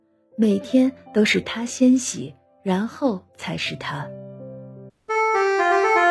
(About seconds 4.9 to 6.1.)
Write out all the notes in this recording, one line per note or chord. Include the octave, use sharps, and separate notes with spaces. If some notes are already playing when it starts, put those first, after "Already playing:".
A4
G4
F4
G4
A4
F4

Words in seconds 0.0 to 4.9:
每天都是他先洗，然后才是他。